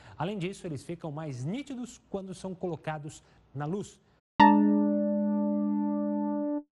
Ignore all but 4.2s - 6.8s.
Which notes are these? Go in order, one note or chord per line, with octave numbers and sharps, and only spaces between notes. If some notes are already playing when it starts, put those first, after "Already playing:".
G#3 D4 A5 A#5